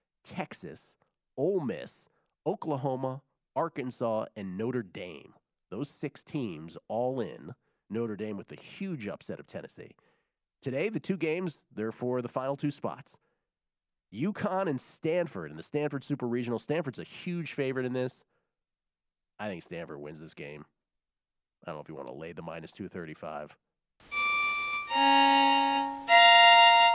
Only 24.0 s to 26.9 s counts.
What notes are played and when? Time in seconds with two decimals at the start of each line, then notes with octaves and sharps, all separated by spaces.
24.14 D6
24.89 C#4 A#5
26.09 F5 A#5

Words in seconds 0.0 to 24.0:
Texas, Ole Miss, Oklahoma, Arkansas, and Notre Dame. Those six teams all in. Notre Dame with the huge upset of Tennessee. Today, the two games, they're for the final two spots. UConn and Stanford in the Stanford Super Regional. Stanford's a huge favorite in this. I think Stanford wins this game. I don't know if you want to lay the minus 235.